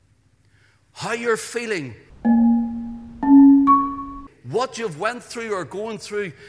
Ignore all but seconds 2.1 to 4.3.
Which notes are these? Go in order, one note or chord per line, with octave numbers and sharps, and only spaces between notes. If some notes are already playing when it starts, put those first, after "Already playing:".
A#3
C#4
C#6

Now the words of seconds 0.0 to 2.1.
how you're feeling,